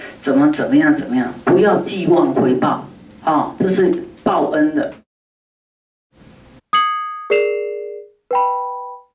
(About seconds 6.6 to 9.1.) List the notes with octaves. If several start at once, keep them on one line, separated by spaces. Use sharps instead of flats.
D#6 G#6 C7 C#7 F#7
G#4 A#4 D5 C7 E7 F7
B4 G5 B5